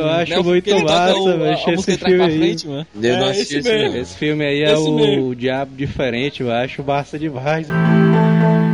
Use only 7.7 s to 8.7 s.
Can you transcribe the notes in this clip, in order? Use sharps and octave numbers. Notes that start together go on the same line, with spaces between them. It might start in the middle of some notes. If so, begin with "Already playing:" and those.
Already playing: A2 C3 E3 G4
A2
A3
A3